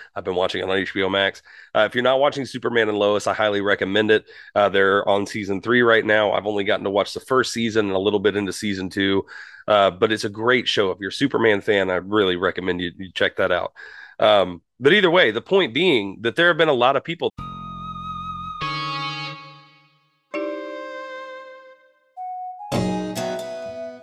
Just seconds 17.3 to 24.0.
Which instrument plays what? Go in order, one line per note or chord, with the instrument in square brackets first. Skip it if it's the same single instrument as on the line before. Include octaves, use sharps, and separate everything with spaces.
[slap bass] F1 [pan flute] D#6
[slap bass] D3 D#3 [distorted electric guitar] C#5 G#5 [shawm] C#6
[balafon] D#4 E4 G4 [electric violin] C5 [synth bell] D5
[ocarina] F#5
G#5
[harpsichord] F#2 A#2 C#3 [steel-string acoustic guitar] D#4 G#4
[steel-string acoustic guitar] D#3 F#3 B3 [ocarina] E5
[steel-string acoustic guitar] B3